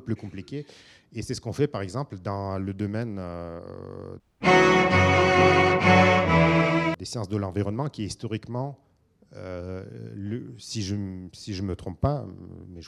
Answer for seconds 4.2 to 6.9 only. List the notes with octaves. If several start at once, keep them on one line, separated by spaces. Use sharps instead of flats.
D2 C#3 E3 F#3 F#4
F#2 C#3 E3 F#3 F#4
F#2 C#3 E3
G2 D3 F#3 F#4
E2 D3 E3 E4